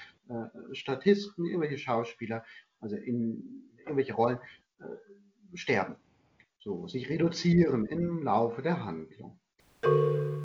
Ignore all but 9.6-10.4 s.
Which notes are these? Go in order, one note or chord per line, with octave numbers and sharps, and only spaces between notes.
D3 F#4 A4 A#4